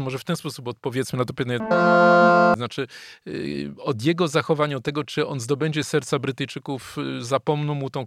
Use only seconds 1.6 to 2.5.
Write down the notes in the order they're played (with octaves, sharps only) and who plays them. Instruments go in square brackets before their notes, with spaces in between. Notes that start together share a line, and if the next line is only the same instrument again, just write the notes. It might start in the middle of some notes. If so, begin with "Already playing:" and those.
Already playing: [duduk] A3
[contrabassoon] F3
[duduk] A3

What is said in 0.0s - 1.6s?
Może w ten sposób odpowiedzmy na to pytanie.